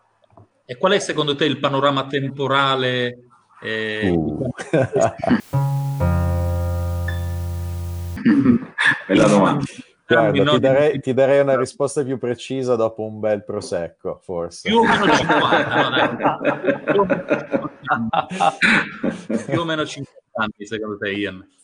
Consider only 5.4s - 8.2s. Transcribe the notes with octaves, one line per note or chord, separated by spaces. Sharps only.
C#3
F2
A6